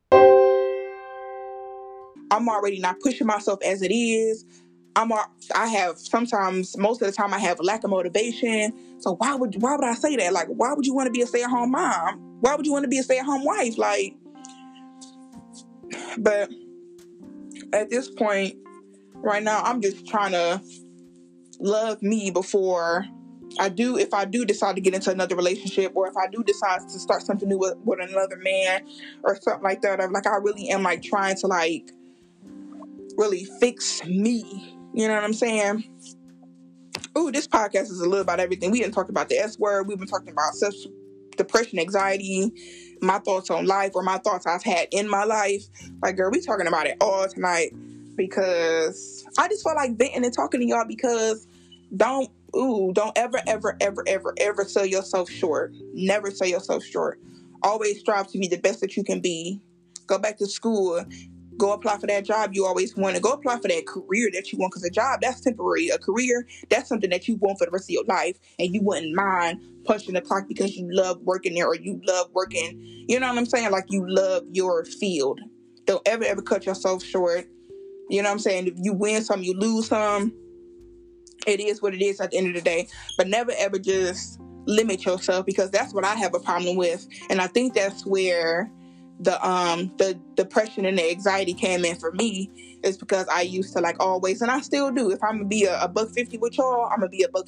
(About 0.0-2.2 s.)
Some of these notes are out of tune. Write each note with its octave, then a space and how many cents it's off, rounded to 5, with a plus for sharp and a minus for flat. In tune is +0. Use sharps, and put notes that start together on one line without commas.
G4 -15 C5 +0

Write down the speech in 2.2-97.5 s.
I'm already not pushing myself as it is. I'm, I have sometimes, most of the time, I have a lack of motivation. So why would, why would I say that? Like, why would you want to be a stay at home mom? Why would you want to be a stay at home wife? Like, but at this point, right now, I'm just trying to love me before I do, if I do decide to get into another relationship, or if I do decide to start something new with, with another man, or something like that, I'm like I really am like trying to like really fix me. You know what I'm saying? Ooh, this podcast is a little about everything. We didn't talk about the S word. We've been talking about self depression, anxiety, my thoughts on life, or my thoughts I've had in my life. Like, girl, we talking about it all tonight because I just felt like venting and talking to y'all because don't ooh, don't ever, ever, ever, ever, ever sell yourself short. Never sell yourself short. Always strive to be the best that you can be. Go back to school. Go apply for that job you always want to go apply for that career that you want because a job that's temporary. A career that's something that you want for the rest of your life, and you wouldn't mind punching the clock because you love working there or you love working. You know what I'm saying? Like you love your field. Don't ever ever cut yourself short. You know what I'm saying? If you win some, you lose some it is what it is at the end of the day. But never ever just limit yourself because that's what I have a problem with. And I think that's where the um the depression and the anxiety came in for me is because I used to like always and I still do. If I'm gonna be a, a buck fifty with y'all, I'm gonna be a buck